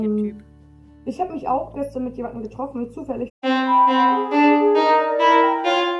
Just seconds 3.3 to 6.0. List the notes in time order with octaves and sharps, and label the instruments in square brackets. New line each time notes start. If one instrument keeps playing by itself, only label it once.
[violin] C4 [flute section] G5
[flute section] B5
[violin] C4 [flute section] F#5
[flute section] G#4
[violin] D4 [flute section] G#4
[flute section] G#4
[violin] D#4 [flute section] A#4
[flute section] D5
[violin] E4 [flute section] A#4
[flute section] G5
[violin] F4 [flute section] C#5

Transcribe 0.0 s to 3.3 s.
Ähm, Typ. Ich habe mich auch gestern mit jemandem getroffen, zufällig